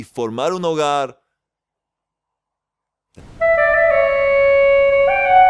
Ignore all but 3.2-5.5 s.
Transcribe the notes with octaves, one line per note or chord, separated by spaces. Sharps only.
E5
D5
E5
C#5
C#5
G5
F#5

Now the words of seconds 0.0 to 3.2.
y formar un hogar de